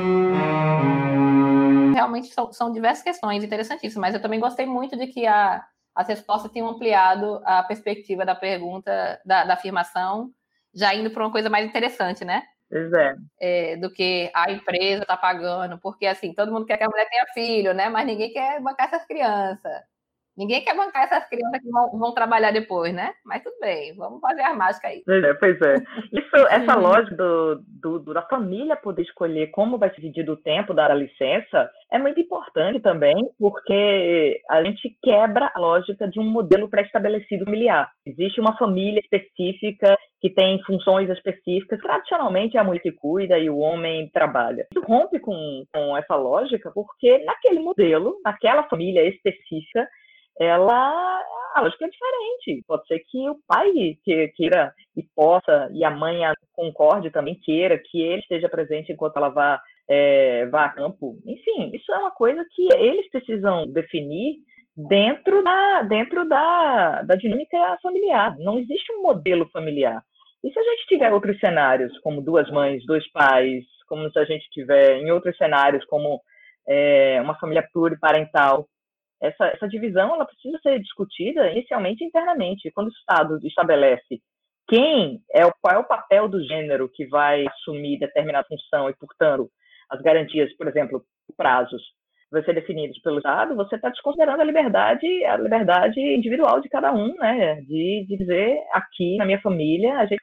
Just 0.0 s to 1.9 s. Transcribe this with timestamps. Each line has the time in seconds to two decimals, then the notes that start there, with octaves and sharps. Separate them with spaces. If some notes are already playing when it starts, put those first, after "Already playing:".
Already playing: F#3
0.36 D#3
0.77 C#3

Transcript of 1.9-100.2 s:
realmente são, são diversas questões interessantíssimas. Mas eu também gostei muito de que a, as respostas tenham ampliado a perspectiva da pergunta, da, da afirmação, já indo para uma coisa mais interessante, né? Pois é. é. Do que a empresa está pagando, porque assim, todo mundo quer que a mulher tenha filho, né? Mas ninguém quer bancar essas crianças. Ninguém quer bancar essas crianças que vão, vão, trabalhar depois, né? Mas tudo bem, vamos fazer a mágica aí. Pois é, pois é. Isso, essa lógica do, do, do, da família poder escolher como vai ser dividido o tempo da licença é muito importante também, porque a gente quebra a lógica de um modelo pré-estabelecido familiar. Existe uma família específica que tem funções específicas. Tradicionalmente é a mulher que cuida e o homem trabalha. Isso rompe com, com essa lógica, porque naquele modelo, naquela família específica, ela a lógica é diferente. Pode ser que o pai que, queira e possa, e a mãe concorde também, queira que ele esteja presente enquanto ela vá, é, vá a campo. Enfim, isso é uma coisa que eles precisam definir dentro da, dentro da, da dinâmica familiar. Não existe um modelo familiar. E se a gente tiver outros cenários, como duas mães, dois pais, como se a gente tiver em outros cenários, como é, uma família pluriparental, essa, essa divisão ela precisa ser discutida inicialmente internamente. Quando o Estado estabelece quem é o, qual é o papel do gênero que vai assumir determinada função e, portanto, as garantias, por exemplo, prazos, vai ser definidos pelo Estado, você está desconsiderando a liberdade, a liberdade individual de cada um, né? De, de dizer aqui na minha família a gente